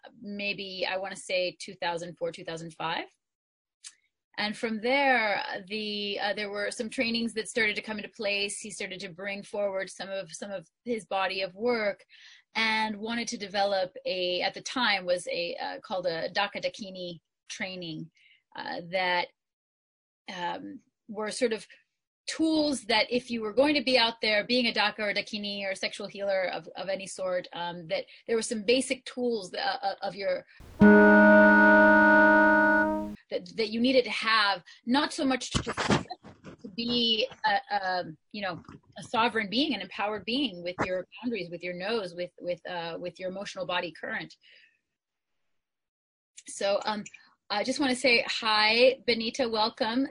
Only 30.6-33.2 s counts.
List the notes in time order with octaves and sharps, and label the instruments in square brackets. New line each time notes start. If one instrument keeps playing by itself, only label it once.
[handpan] G#3 [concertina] D4 [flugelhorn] D#4